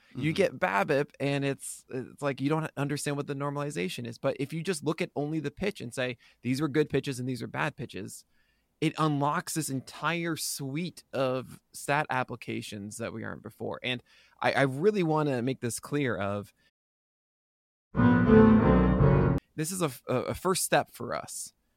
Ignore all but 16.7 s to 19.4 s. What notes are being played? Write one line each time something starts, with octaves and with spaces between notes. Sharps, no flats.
A#1 G#2 F3 B3 C4
A1 D2 A2 A3 B3 C4
B1 F#2 D3 D#3 C4
F#1 F2 A#2 C#3 C#4